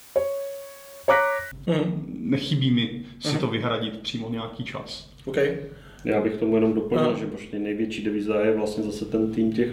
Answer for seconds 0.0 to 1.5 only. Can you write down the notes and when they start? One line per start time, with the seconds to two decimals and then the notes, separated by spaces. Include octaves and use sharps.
0.16 C#5
1.08 C#5 A#5 D6 F#6 A#6 B6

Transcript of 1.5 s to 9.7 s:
Mm. Nechybí mi si mm. to vyhradit přímo nějaký čas. Okay. Já bych tomu jenom doplnil, že prostě největší deviza je vlastně zase ten tým těch